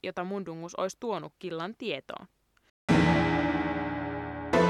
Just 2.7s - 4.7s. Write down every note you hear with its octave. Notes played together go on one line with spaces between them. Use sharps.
A#1 E2 D#3 E3
F3 B3 A4 B4 C5 E5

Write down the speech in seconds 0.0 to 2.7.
jota Mundungus olisi tuonut killan tietoon.